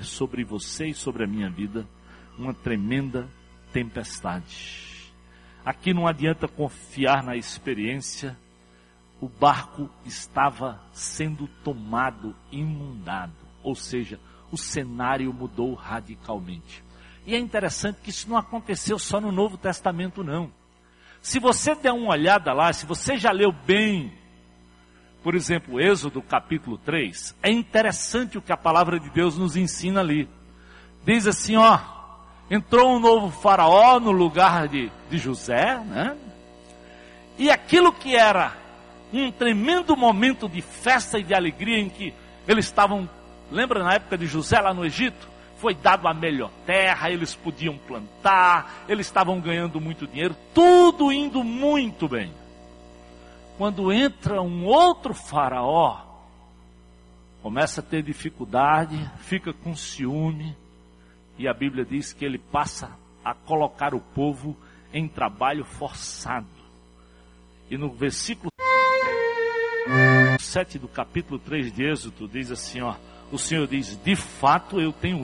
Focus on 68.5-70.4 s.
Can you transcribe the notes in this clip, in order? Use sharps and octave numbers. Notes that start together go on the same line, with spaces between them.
C5
A#4
C3 D5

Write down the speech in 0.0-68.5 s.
sobre você e sobre a minha vida uma tremenda tempestade. Aqui não adianta confiar na experiência, o barco estava sendo tomado, inundado, ou seja, o cenário mudou radicalmente. E é interessante que isso não aconteceu só no Novo Testamento, não. Se você der uma olhada lá, se você já leu bem, por exemplo, Êxodo capítulo 3, é interessante o que a palavra de Deus nos ensina ali. Diz assim, ó, entrou um novo faraó no lugar de, de José, né? E aquilo que era um tremendo momento de festa e de alegria em que eles estavam, lembra na época de José lá no Egito? Foi dado a melhor terra, eles podiam plantar, eles estavam ganhando muito dinheiro, tudo indo muito bem. Quando entra um outro faraó, começa a ter dificuldade, fica com ciúme, e a Bíblia diz que ele passa a colocar o povo em trabalho forçado. E no versículo